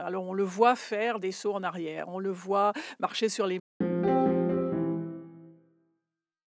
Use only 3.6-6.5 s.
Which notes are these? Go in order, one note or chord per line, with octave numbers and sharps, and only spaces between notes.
F3
C4 G4
F3
C4 G4
E3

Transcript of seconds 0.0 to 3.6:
Alors on le voit faire des sauts en arrière, on le voit marcher sur les